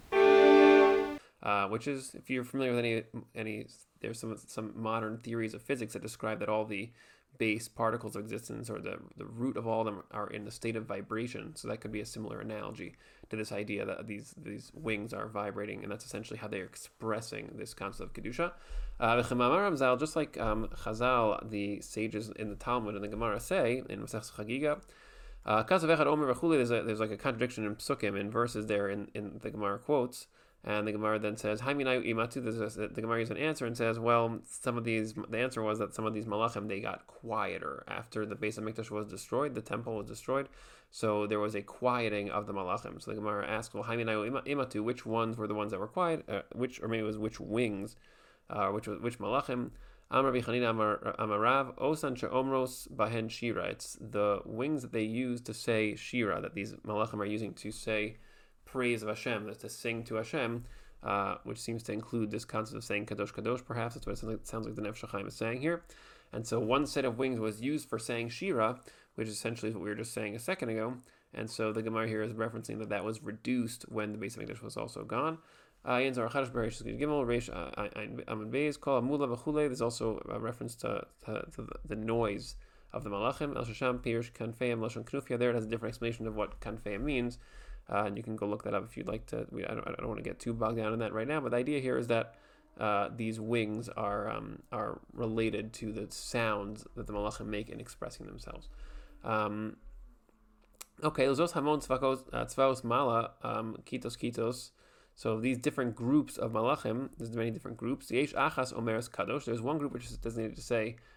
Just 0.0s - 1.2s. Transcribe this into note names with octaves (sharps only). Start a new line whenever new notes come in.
A3 D4 G4